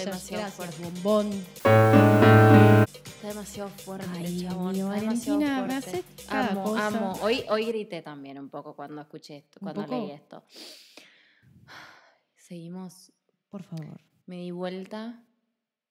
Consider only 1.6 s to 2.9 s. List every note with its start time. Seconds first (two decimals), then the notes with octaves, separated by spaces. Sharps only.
1.65 A2 C#5
1.93 G#3 D4
2.22 A2
2.50 G#3 D4